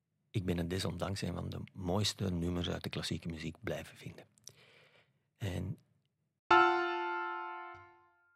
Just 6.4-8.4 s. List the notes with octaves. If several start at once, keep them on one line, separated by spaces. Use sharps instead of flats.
F4 F#5 A5 E6 F6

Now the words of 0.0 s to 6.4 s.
ik ben het desondanks een van de mooiste nummers uit de klassieke muziek blijven vinden. En